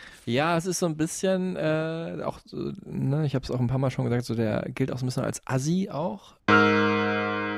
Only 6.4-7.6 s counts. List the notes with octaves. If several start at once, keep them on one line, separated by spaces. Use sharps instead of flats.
G#2 A#4 E6 F6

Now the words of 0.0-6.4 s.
Ja, es ist so ein bisschen, äh, auch, ne, ich habe es auch ein paar Mal schon gesagt, so der gilt auch so ein bisschen als Assi auch.